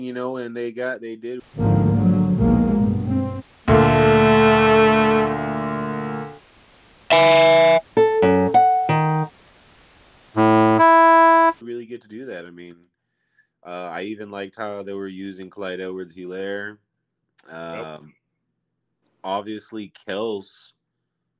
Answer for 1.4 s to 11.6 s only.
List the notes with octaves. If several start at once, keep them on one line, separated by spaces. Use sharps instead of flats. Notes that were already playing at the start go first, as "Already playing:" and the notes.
G#1 D2 D3 D#3 F3 A#3
D3 F3 F#3
A#1 D#2 B2 G#3 A#3
G2 B2
C4
D2 A#2 A3
E5 G#5
A4
F#2
F#5
D#3
A2
E4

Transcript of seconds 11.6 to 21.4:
really get to do that. I mean, uh, I even liked how they were using Clyde Edwards Helaire. Um, Obviously, Kelce